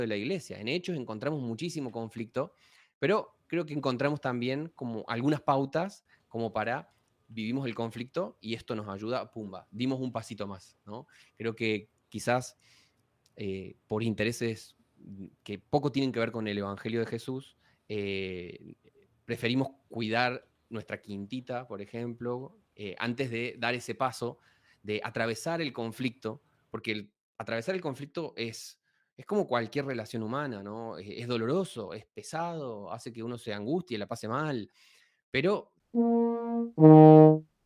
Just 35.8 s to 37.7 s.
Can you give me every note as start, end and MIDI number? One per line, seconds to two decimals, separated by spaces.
35.95 36.62 58
36.79 37.30 51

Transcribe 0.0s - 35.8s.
de la iglesia. En hechos encontramos muchísimo conflicto, pero creo que encontramos también como algunas pautas como para vivimos el conflicto y esto nos ayuda, pumba, dimos un pasito más, ¿no? Creo que quizás eh, por intereses que poco tienen que ver con el Evangelio de Jesús, eh, preferimos cuidar nuestra quintita, por ejemplo, eh, antes de dar ese paso de atravesar el conflicto, porque el atravesar el conflicto es, es como cualquier relación humana, ¿no? Es, doloroso, es pesado, hace que uno se angustie, la pase mal, pero